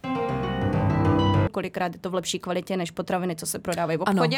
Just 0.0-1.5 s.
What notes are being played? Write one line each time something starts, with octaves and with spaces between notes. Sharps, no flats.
C4
A#3
C2
F#4
G2
G#1
E4
G2
B5
G1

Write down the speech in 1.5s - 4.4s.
kolikrát je to v lepší kvalitě než potraviny, co se prodávají v obchodě.